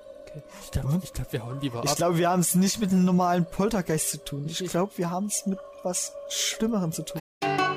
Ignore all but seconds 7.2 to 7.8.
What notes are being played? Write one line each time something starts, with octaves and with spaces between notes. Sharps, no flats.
G2 D3 G4
F#4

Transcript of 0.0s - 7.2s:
Okay. Ich glaube, ich glaub, wir hauen lieber Ich ab. glaube, wir haben es nicht mit einem normalen Poltergeist zu tun. Ich glaube, wir haben es mit was Schlimmerem zu tun.